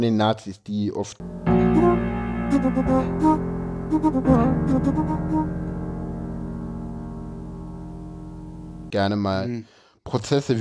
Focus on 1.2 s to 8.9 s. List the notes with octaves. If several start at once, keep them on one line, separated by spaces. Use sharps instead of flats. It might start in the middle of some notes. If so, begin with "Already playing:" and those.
Already playing: F#1 F2
A#1 A#2 F#3
D#4
F4
C#4
C4
C4
F1 F2 C3 C4
D#4
D#4
D#4
C4
F1 D#2 D#3 C4
A#3
C4
C#4
C4
C#4
D#4
D#4
D#4